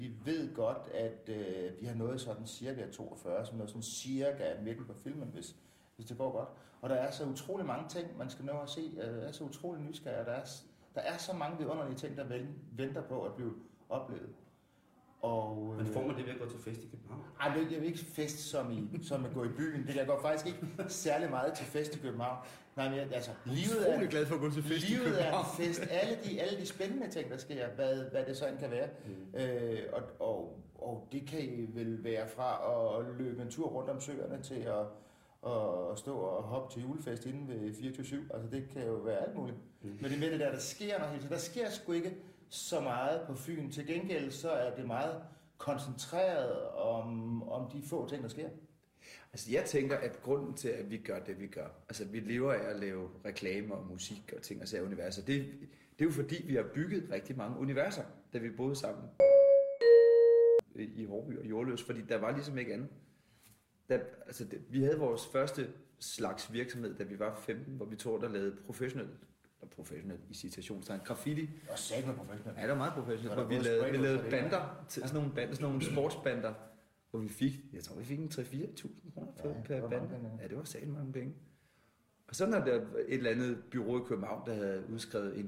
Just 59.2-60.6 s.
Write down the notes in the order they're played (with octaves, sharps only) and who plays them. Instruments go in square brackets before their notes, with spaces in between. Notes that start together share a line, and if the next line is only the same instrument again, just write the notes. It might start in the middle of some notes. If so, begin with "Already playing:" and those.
Already playing: [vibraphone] C#5
A#4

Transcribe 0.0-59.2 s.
Vi ved godt, at øh, vi har nået sådan cirka 42, som noget sådan cirka midten på filmen, hvis, hvis det går godt. Og der er så utrolig mange ting, man skal nå at se. Øh, der er så utrolig nysgerrig. Der er, der er så mange vidunderlige ting, der venter på at blive oplevet. Og, Men øh, får man det ved at gå til fest i København? ej, det er jo ikke fest som, i, som at gå i byen. Det jeg går faktisk ikke særlig meget til fest i København. Nej, men jeg- altså, livet er, glad for at gå til fest i livet er København. en fest. Alle de, alle de spændende ting, der sker, hvad, hvad det så end kan være. Mm. Øh, og, og, og det kan vel være fra at løbe en tur rundt om søerne til at, at stå og hoppe til julefest inde ved 24-7. Altså det kan jo være alt muligt. Mm. Men det med det der, der sker noget tiden. Der sker sgu ikke så meget på Fyn. Til gengæld så er det meget koncentreret om, om de få ting, der sker. Altså, jeg tænker, at grunden til, at vi gør det, vi gør, altså, vi lever af at lave reklamer og musik og ting og sager universer, det, det er jo fordi, vi har bygget rigtig mange universer, da vi boede sammen